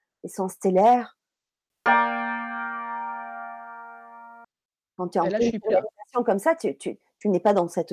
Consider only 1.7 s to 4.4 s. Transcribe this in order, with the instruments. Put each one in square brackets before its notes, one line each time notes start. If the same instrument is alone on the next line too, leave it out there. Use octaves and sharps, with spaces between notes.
[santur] A#3 D5 G5